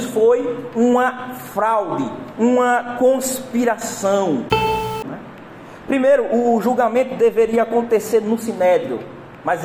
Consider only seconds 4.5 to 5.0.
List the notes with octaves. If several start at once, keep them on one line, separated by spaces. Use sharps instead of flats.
B1 A4
B1